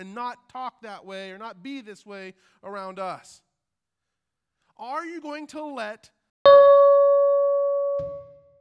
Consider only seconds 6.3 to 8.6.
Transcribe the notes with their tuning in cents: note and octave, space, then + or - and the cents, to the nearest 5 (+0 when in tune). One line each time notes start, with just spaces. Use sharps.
C#5 +25